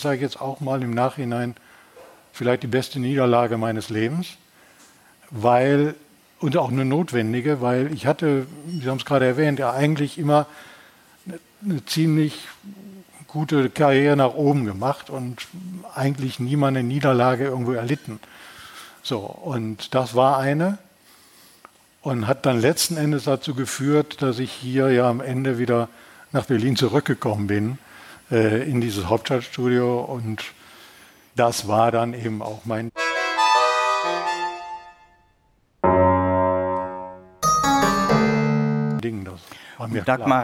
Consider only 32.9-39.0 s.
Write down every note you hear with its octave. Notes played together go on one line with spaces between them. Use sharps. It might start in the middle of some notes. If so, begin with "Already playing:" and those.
E4 B4 C#5
E4 F#4 C5
A5 B5 D#6
G4 B4 D#5
F3
F4 A5
F#2
D#5
C#4
G3
D2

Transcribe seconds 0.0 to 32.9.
sage ich jetzt auch mal im Nachhinein, vielleicht die beste Niederlage meines Lebens, weil, und auch eine notwendige, weil ich hatte, Sie haben es gerade erwähnt, ja eigentlich immer eine, ziemlich gute Karriere nach oben gemacht und eigentlich niemand eine Niederlage irgendwo erlitten. So, und das war eine und hat dann letzten Endes dazu geführt, dass ich hier ja am Ende wieder nach Berlin zurückgekommen bin, äh, in dieses Hauptstadtstudio und das war dann eben auch mein